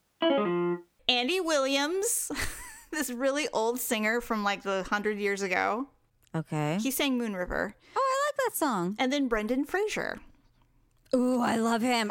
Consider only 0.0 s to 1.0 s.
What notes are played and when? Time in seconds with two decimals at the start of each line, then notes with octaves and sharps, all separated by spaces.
0.22 E4
0.30 C#4
0.38 G#3
0.45 F3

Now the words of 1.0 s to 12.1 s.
Andy Williams, this really old singer from like the hundred years ago. okay. He sang Moon River. oh, I like that song. And then Brendan Fraser. Ooh, I love him.